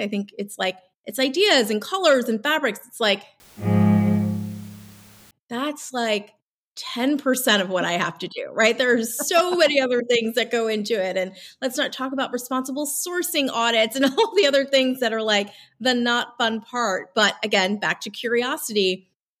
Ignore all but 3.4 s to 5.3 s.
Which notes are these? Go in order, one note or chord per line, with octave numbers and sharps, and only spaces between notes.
G#2 F3 G#3